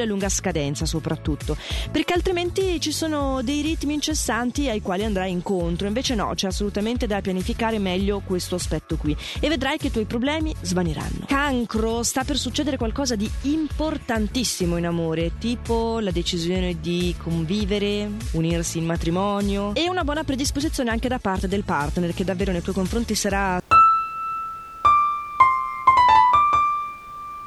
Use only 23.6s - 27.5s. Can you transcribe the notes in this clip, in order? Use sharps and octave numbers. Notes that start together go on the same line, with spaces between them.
E6
D6
C6
C6
B5
A5
B5
D6
D6